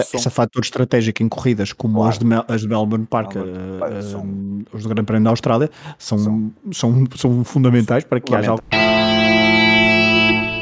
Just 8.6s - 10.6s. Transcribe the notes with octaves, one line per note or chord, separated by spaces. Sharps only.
A2 F3 E4 E5